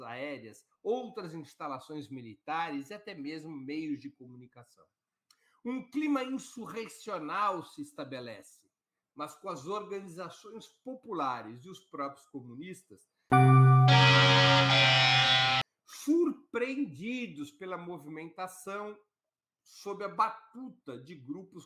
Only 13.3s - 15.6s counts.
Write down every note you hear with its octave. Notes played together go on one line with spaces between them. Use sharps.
C3 F#5 D6
C#4 A#4
E5 G5